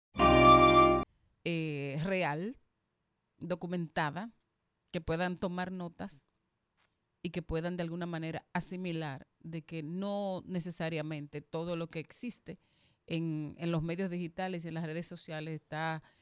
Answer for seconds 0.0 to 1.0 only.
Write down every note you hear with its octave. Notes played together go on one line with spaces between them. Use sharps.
C2 D#4 F4 G4 D6